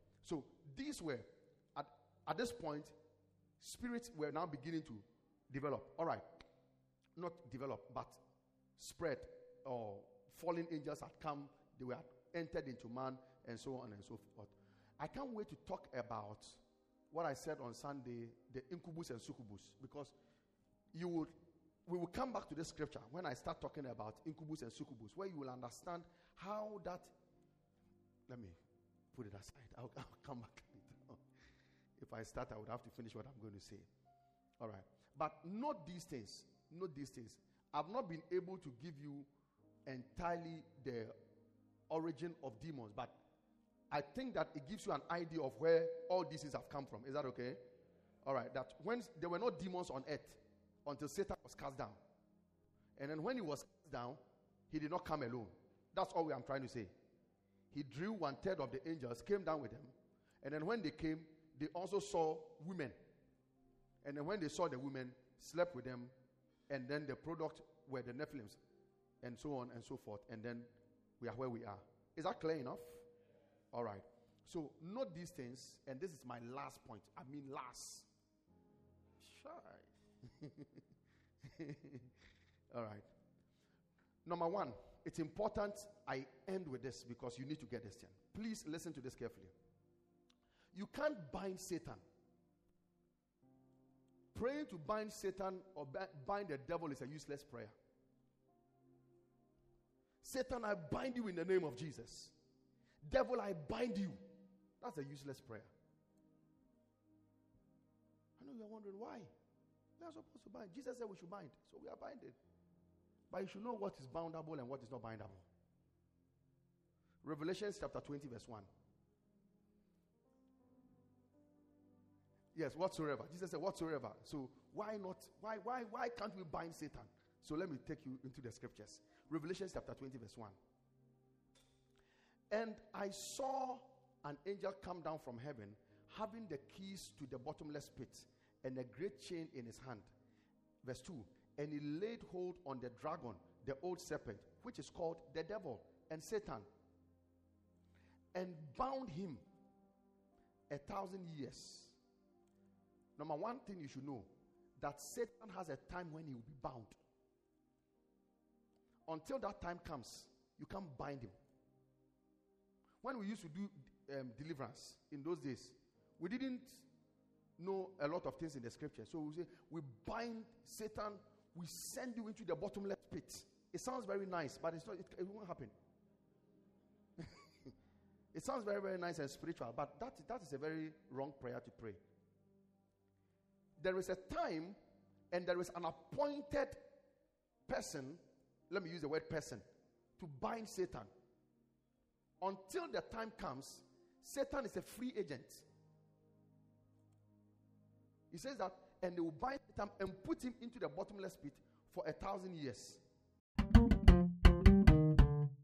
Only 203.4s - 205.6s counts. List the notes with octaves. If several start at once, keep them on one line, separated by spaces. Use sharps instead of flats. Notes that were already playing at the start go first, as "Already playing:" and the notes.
G3
A#3
G3
F3
F3
G3
D#3
D3